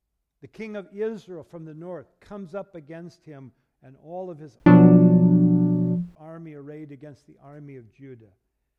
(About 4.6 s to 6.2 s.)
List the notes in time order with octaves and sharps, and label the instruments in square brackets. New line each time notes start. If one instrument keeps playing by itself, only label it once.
[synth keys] B2 F#3 D4 [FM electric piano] F3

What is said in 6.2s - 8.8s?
army arrayed against the army of Judah.